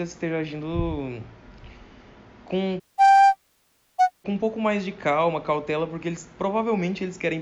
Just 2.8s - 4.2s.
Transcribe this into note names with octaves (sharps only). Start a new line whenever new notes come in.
G5
F#5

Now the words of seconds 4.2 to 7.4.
com um pouco mais de calma, cautela, porque eles provavelmente eles querem